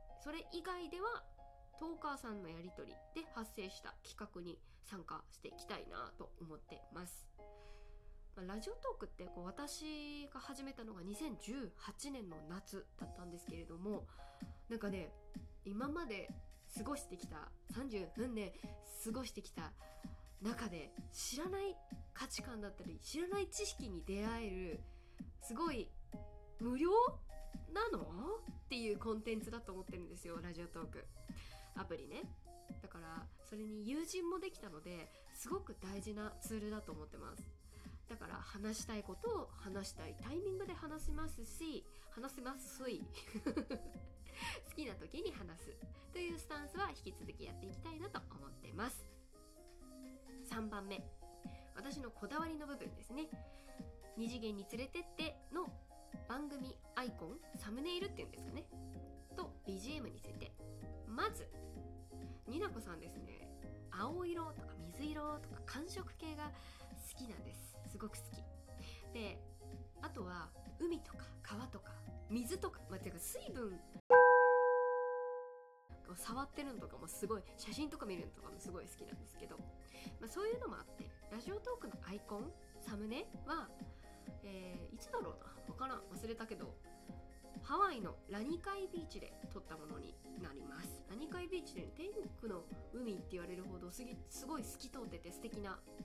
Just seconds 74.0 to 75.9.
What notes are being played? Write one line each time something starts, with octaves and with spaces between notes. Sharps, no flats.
B4 G#5 B5 G6